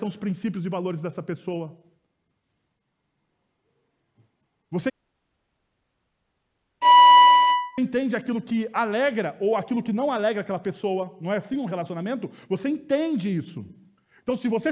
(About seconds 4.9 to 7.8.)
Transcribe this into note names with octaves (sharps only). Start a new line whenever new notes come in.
B5